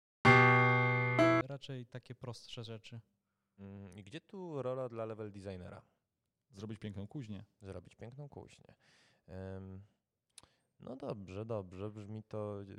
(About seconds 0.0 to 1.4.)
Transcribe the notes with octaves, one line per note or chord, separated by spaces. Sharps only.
B2 G4
E4